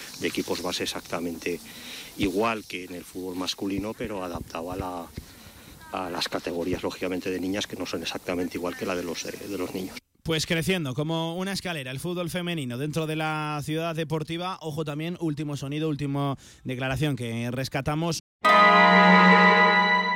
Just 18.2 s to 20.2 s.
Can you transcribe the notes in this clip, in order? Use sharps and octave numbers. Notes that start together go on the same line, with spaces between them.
F#3 G#3 D#4 F4 G#4 A#4 B5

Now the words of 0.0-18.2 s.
equipos base exactamente igual que en el fútbol masculino, pero adaptado a, la, a las categorías, lógicamente, de niñas que no son exactamente igual que la de los, de los niños. Pues creciendo como una escalera el fútbol femenino dentro de la ciudad deportiva. Ojo también, último sonido, última declaración que rescatamos.